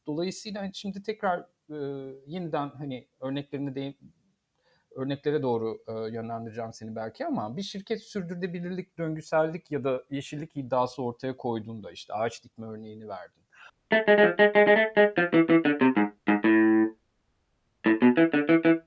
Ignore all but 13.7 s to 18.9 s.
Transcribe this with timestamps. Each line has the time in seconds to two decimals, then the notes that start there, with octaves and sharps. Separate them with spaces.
13.92 A3
14.08 G#3
14.18 G#3
14.23 F3
14.39 G#3
14.55 G#3
14.67 G#3
14.76 A3
14.97 G#3
15.18 F3
15.34 E3
15.50 E3
15.65 D3
15.81 C3
15.97 G#2
16.28 G#2
16.44 A2
17.86 A2
18.02 B2
18.17 E3
18.34 D3
18.49 E3
18.65 E3